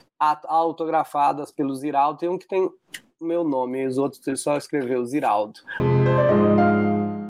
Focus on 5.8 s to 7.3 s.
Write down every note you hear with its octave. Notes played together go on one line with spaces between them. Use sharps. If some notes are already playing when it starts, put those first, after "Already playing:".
Already playing: F2 C3 F3 G#3
C5
D5
G#2 F3 G#3 D#5
F5